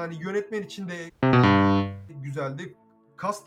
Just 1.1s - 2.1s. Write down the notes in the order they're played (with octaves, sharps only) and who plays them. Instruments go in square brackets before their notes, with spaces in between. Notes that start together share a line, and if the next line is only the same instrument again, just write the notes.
[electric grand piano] C3
B2
G2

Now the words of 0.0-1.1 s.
hani yönetmen için de